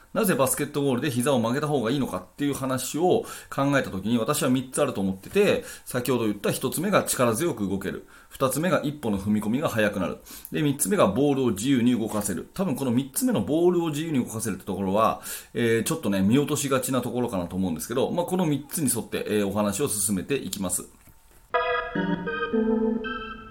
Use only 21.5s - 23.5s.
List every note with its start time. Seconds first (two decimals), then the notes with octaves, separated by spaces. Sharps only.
21.54 B4 E5 F5 B5 D#6 G#6
21.95 F3 G3 D4 A#5 F#6 G#6
22.27 A#4 D#6 G6
22.52 A3 B3 A4
23.04 E6 G6